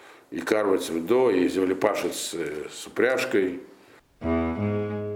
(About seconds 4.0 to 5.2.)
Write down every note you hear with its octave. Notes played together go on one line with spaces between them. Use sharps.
E2 E3
G#2 G#3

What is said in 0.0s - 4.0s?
и карва цимдо, и землепашец э, с упряжкой,